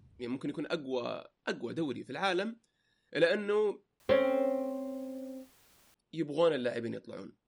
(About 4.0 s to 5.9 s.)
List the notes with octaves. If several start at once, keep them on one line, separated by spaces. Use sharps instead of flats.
C4 C#4